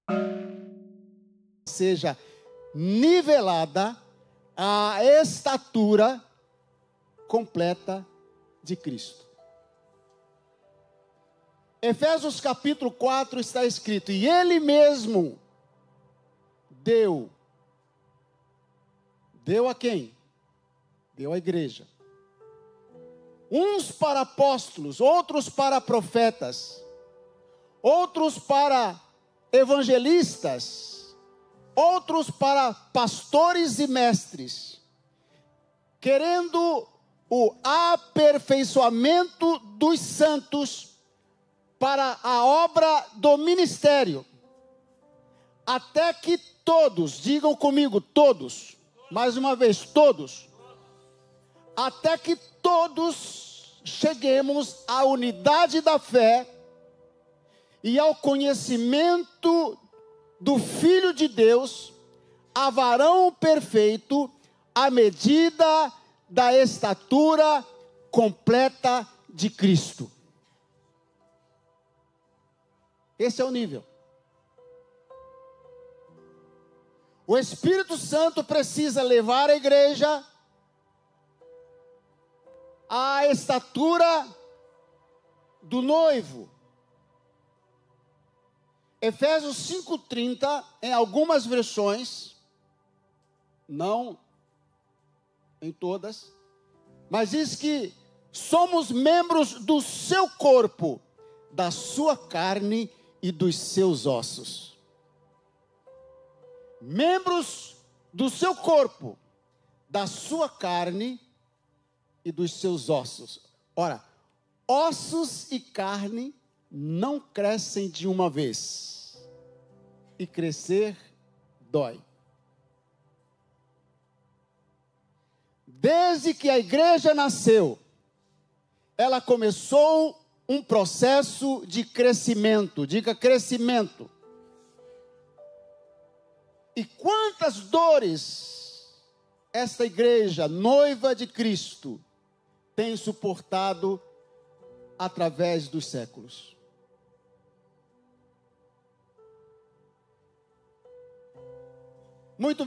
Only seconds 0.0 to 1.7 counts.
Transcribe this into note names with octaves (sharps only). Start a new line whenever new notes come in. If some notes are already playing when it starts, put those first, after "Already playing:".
F#3 G#3 F#4 D5 D#5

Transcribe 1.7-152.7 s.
seja nivelada à estatura completa de Cristo. Efésios capítulo 4 está escrito: E Ele mesmo deu. Deu a quem? Deu à igreja. Uns para apóstolos, outros para profetas, outros para evangelistas, outros para pastores e mestres, querendo o aperfeiçoamento dos santos para a obra do ministério, até que todos, digam comigo, todos, mais uma vez, todos, até que todos cheguemos à unidade da fé e ao conhecimento do Filho de Deus, a varão perfeito, à medida da estatura completa de Cristo. Esse é o nível. O Espírito Santo precisa levar a igreja à estatura do noivo. Efésios 5:30, em algumas versões, não em todas, mas diz que somos membros do seu corpo, da sua carne e dos seus ossos. Membros do seu corpo, da sua carne e dos seus ossos. Ora, ossos e carne não crescem de uma vez. E crescer dói. Desde que a igreja nasceu, ela começou um processo de crescimento, diga crescimento. E quantas dores esta igreja, noiva de Cristo, tem suportado através dos séculos. Muito